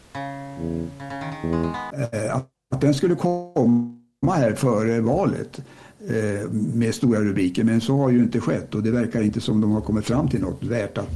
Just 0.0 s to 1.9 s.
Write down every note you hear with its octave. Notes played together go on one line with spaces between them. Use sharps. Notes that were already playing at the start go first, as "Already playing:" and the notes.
C#3
E2
C#3
C#3
D#3
D#3
E2
G#3
G#3
B3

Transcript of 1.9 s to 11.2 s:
eh, att, att den skulle komma här före valet eh, med stora rubriker. Men så har ju inte skett och det verkar inte som de har kommit fram till något värt att